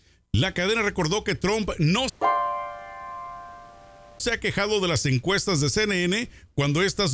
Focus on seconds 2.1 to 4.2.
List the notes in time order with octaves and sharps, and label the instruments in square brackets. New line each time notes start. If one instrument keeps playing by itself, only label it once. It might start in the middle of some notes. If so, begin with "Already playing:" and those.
[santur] D5 F5 G5 C6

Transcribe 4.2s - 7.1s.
se ha quejado de las encuestas de CNN cuando éstas